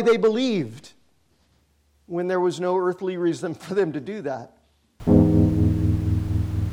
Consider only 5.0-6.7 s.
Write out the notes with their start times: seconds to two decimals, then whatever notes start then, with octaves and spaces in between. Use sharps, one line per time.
5.07 E2 G#2